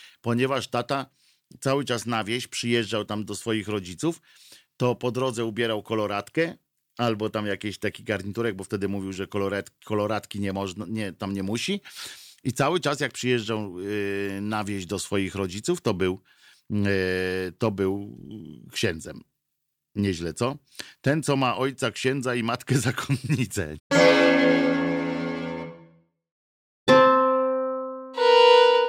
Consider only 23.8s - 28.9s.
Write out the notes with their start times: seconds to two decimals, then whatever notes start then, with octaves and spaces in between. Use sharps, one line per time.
23.91 E2 C#4
26.88 C4 A5
28.16 A#4 B4